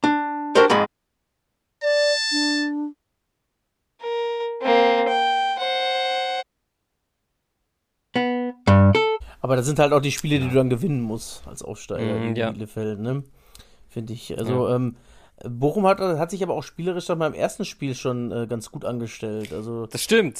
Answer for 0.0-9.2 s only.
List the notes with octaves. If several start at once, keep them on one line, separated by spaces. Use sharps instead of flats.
D4
D4 F#4 G4 A4 A#4 C5
F2 G#2 G#3 B5
D5 A5
D4
A#4
A#3 C4
G5
C5 F#5
B3
G2
A4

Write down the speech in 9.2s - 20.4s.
Aber das sind halt auch die Spiele, die du dann gewinnen musst als Aufsteiger gegen ja. Bielefeld, ne? Finde ich. Also, ähm, Bochum hat, hat sich aber auch spielerisch dann beim ersten Spiel schon äh, ganz gut angestellt. Also Das stimmt.